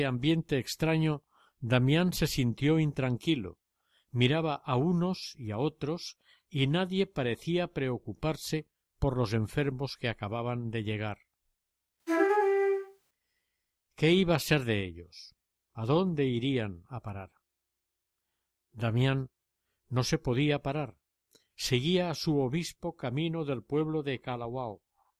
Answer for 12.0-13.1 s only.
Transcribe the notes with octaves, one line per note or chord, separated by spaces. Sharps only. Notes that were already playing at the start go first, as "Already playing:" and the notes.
E4
G4
G#4
G4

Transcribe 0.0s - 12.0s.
ambiente extraño, Damián se sintió intranquilo, miraba a unos y a otros, y nadie parecía preocuparse por los enfermos que acababan de llegar.